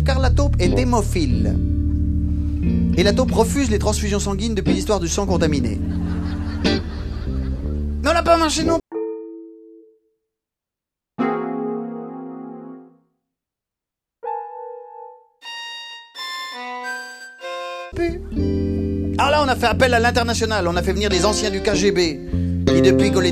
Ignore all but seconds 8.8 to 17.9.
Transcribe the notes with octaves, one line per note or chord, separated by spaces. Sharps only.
E4 A4
E3 A#3 C4 F#4 G#4 A#4
A#4 B4 G#5 A5
A#5
C6 A6
B3
G6
F4 C5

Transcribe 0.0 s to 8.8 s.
car la taupe est hémophile. Et la taupe refuse les transfusions sanguines depuis l'histoire du sang contaminé. Mais on n'a pas marché non